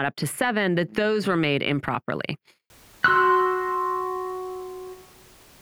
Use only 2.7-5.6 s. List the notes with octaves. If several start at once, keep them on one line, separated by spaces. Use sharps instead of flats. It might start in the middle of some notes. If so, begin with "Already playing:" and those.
F#4 C6 E6 F#6